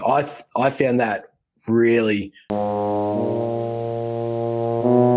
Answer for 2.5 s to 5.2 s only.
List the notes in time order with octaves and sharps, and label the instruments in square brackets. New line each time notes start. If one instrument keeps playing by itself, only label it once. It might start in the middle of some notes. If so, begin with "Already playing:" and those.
Already playing: [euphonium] G#2
A#2
B2